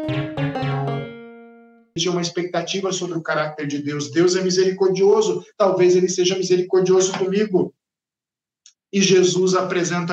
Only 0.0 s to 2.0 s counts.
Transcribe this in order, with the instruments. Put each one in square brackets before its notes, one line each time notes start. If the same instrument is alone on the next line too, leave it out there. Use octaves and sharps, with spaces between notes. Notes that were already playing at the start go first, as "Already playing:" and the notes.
Already playing: [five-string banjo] D#4
[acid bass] C3
C#3
[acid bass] D3 [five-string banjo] C#4
[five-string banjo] C4
[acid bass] C#3
[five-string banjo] C4
A#3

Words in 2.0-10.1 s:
tinha uma expectativa sobre o caráter de Deus. Deus é misericordioso, talvez ele seja misericordioso comigo. E Jesus apresenta